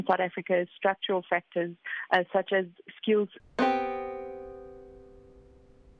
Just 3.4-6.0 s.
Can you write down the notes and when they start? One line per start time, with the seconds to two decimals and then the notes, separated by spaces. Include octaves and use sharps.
3.59 B3 C4 G4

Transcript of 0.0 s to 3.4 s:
South Africa is structural factors uh, such as skills